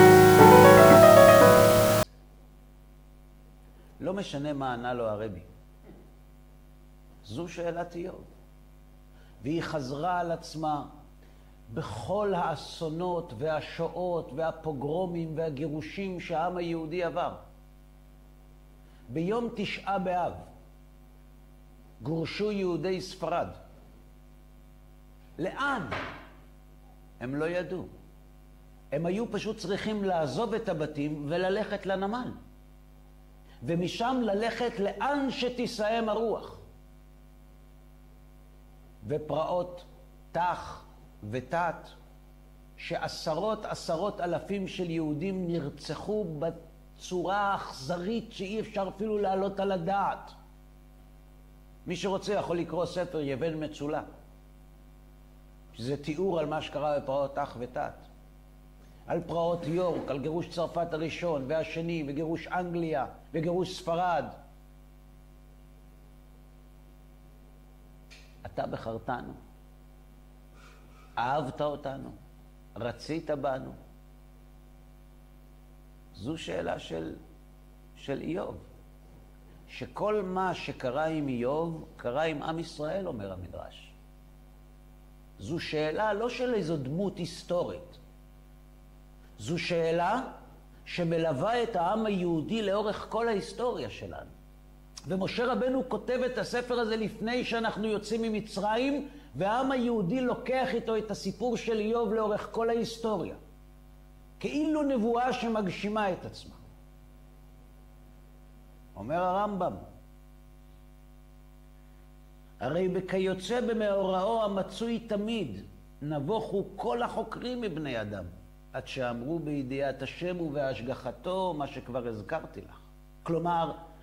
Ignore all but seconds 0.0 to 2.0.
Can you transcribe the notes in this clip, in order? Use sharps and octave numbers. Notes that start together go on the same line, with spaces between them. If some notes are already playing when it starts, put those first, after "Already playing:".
Already playing: G#2 D#3 F#3 F#4
G#2 D#3 F#3 A4
B4
C#5
E5
A2 F#3 E5
D#5
C#5
D#5
A2 B4
F#3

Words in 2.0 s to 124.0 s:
זה? לא משנה מה ענה לו הרבי. זו שאלת איוב. והיא חזרה על עצמה בכל האסונות והשואות והפוגרומים והגירושים שהעם היהודי עבר. ביום תשעה באב גורשו יהודי ספרד. לאן? הם לא ידעו. הם היו פשוט צריכים לעזוב את הבתים וללכת לנמל. ומשם ללכת לאן שתישאם הרוח. ופרעות תח ותת, שעשרות עשרות אלפים של יהודים נרצחו בצורה האכזרית שאי אפשר אפילו להעלות על הדעת. מי שרוצה יכול לקרוא ספר יבן מצולע, שזה תיאור על מה שקרה בפרעות תח ותת. על פרעות יורק, על גירוש צרפת הראשון והשני, וגירוש אנגליה, וגירוש ספרד. אתה בחרתנו. אהבת אותנו, רצית בנו. זו שאלה של, של איוב. שכל מה שקרה עם איוב, קרה עם עם ישראל, אומר המדרש. זו שאלה לא של איזו דמות היסטורית. זו שאלה שמלווה את העם היהודי לאורך כל ההיסטוריה שלנו. ומשה רבנו כותב את הספר הזה לפני שאנחנו יוצאים ממצרים, והעם היהודי לוקח איתו את הסיפור של איוב לאורך כל ההיסטוריה. כאילו נבואה שמגשימה את עצמה. אומר הרמב"ם, הרי בכיוצא במאורעו המצוי תמיד, נבוכו כל החוקרים מבני אדם. עד שאמרו בידיעת השם ובהשגחתו מה שכבר הזכרתי לך. כלומר,